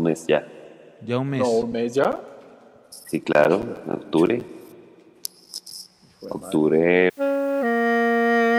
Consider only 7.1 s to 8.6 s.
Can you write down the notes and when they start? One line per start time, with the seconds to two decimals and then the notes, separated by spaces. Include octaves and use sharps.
7.20 C#4
7.63 A#3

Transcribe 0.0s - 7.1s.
mes ya. ¿Ya un mes? ¿No, un mes ya? Sí, claro, en octubre. Octubre